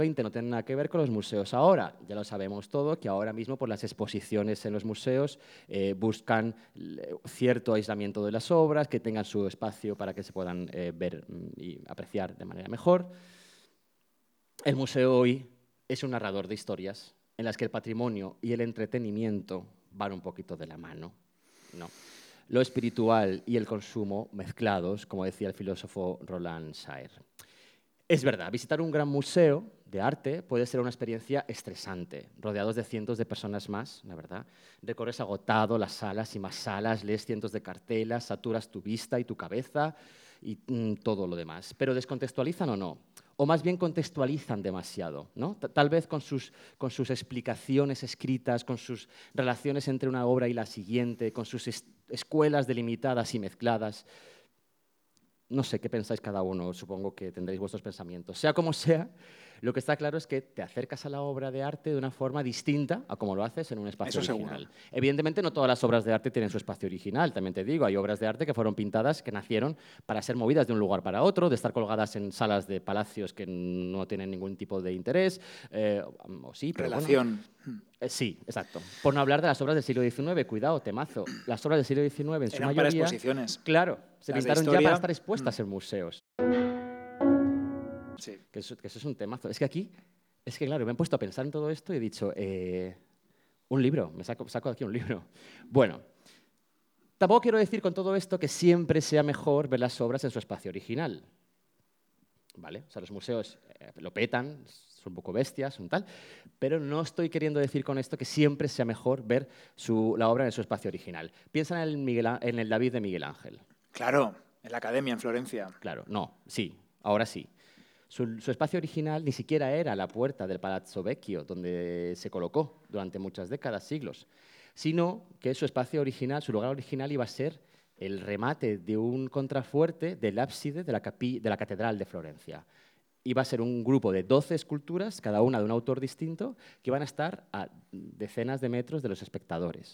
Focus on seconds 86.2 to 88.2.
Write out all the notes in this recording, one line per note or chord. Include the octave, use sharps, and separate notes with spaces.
B3
C#4